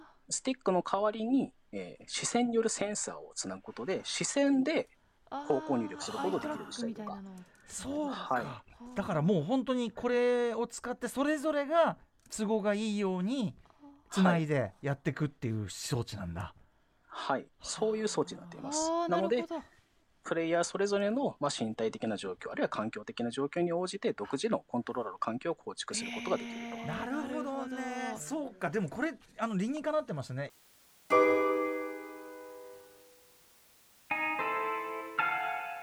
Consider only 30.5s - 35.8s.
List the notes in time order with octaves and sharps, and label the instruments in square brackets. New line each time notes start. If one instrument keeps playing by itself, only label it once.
[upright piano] D#4 G4 B4 [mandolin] G#4 D6
[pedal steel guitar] D#4 G#5
E4 A4 C5
F5 F#5 G#5 A5 F6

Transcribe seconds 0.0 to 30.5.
スティックの代わりに、えー視線によるセンサーをつなぐことで視線で方向入力することができるようにしたりとか。そうか、はだからもう本当にこれを使ってそれぞれが都合がいいようにつないでやっていくっていう装置なんだ、はい、そういう装置になっています。なのでるほどプレイヤーそれぞれの、まあ、身体的な状況あるいは環境的な状況に応じて独自のコントローラーの環境を構築することができると、なるほどね。なるほど。そうか。でもこれあの理にかなってますね。